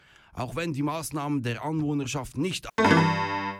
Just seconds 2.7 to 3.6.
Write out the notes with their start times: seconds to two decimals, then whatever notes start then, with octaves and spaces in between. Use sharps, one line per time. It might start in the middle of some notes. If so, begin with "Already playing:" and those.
2.78 A3
2.84 G2
2.91 E3
2.97 G2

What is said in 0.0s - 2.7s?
auch wenn die Maßnahmen der Anwohnerschaft nicht